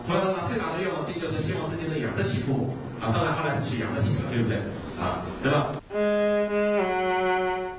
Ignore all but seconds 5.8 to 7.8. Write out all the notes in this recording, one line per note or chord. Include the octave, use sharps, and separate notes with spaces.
G#3
G#3
F#3